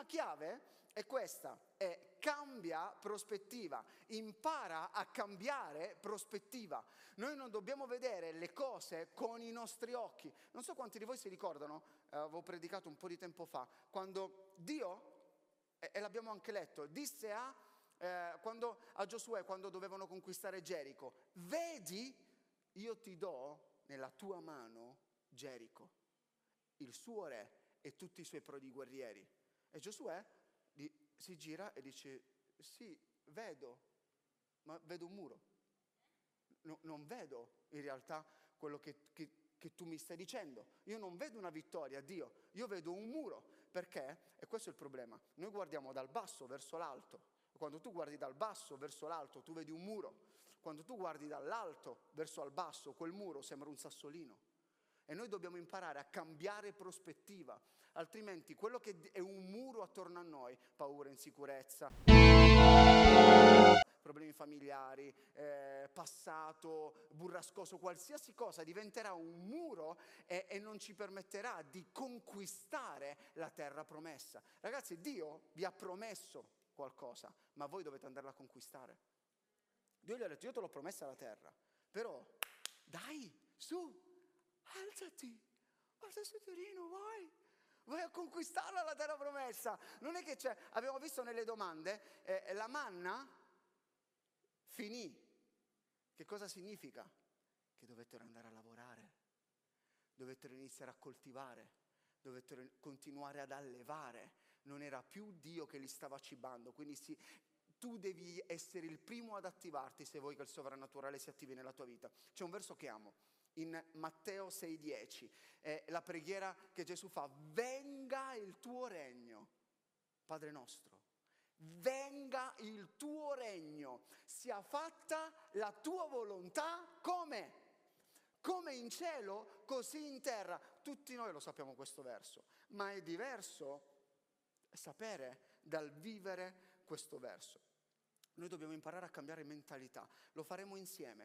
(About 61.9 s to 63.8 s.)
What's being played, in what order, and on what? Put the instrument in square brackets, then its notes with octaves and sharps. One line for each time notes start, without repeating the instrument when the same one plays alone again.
[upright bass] B1 D3 [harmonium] E3 E4 A4 [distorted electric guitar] A3 [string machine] C6
[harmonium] E3 A4 B4 [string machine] F5 F#5
[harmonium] G#2 F#3 G#4 [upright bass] D#4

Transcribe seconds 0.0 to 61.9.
chiave è questa, è cambia prospettiva, impara a cambiare prospettiva. Noi non dobbiamo vedere le cose con i nostri occhi. Non so quanti di voi si ricordano, eh, avevo predicato un po' di tempo fa, quando Dio, e, e l'abbiamo anche letto, disse a, eh, quando, a Giosuè quando dovevano conquistare Gerico, vedi, io ti do nella tua mano Gerico, il suo re e tutti i suoi prodi guerrieri. E Giosuè si gira e dice, sì, vedo, ma vedo un muro. No, non vedo in realtà quello che, che, che tu mi stai dicendo. Io non vedo una vittoria, Dio, io vedo un muro. Perché? E questo è il problema. Noi guardiamo dal basso verso l'alto. Quando tu guardi dal basso verso l'alto, tu vedi un muro. Quando tu guardi dall'alto verso il basso, quel muro sembra un sassolino. E noi dobbiamo imparare a cambiare prospettiva, altrimenti quello che è un muro attorno a noi, paura, insicurezza,